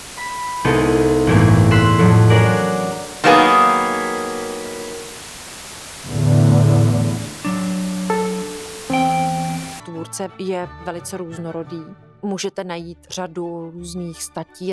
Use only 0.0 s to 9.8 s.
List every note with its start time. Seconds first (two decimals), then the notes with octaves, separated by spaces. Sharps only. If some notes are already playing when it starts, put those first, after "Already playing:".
0.17 B5
0.64 C2 G#3 B3 D#4 A4
1.27 G1 E2 A2 A3 A#3 E4
1.71 C6 E6 F#6 B6 C7 E7
1.98 F2 A2 F#3
2.30 C#4 D4 F#4 G#4 A#4 D5
3.24 D#3 F#3 A#3 B3 G#4
6.07 E2 A2 D3
7.45 F#3 D4
8.10 A4
8.90 E2 C4 G5